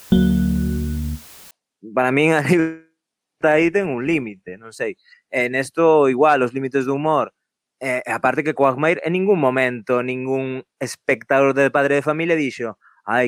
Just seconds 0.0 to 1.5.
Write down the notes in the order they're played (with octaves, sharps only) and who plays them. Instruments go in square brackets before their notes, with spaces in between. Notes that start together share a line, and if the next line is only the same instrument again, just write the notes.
[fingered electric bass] D2 A#3 [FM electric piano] F#3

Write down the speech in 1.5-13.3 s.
para min a liberdade aí ten un límite, non sei. En esto, igual, os límites do humor, eh, aparte que Quagmire en ningún momento ningún espectador del padre de familia dixo ai,